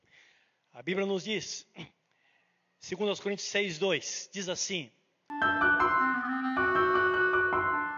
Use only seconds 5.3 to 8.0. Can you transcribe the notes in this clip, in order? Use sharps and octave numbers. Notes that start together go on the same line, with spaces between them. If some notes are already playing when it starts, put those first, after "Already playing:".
Already playing: D4
E6 G6
D6 F#6
C6 E6
C4
B3
B3
C4
C4
F#4 D6 F#6
E6 G6
D6 F#6
D6 F#6
D6 F#6
C6 E6
D4